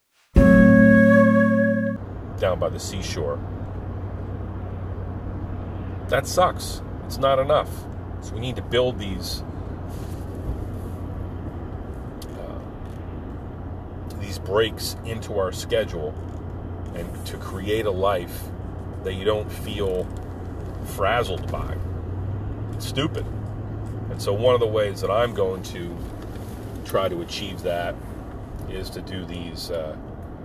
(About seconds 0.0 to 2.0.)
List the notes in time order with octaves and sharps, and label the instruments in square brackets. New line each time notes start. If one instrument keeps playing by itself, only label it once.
[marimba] A2 F#3 C4 [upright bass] A3 [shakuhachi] C#5